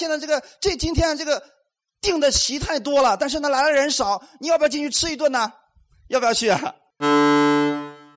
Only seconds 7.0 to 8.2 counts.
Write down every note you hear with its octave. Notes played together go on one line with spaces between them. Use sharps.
D3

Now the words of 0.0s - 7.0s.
现在这个这今天这个订的席太多了，但是呢来的人少，你要不要进去吃一顿呢？要不要去啊？